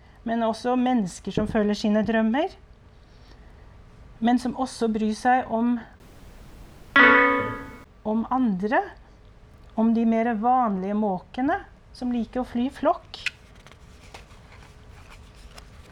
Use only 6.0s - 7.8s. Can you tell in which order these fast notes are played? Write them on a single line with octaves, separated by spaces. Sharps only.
C#4 B3 A4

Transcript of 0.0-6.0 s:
men også mennesker som følger sine drømmer. Men som også bryr seg om,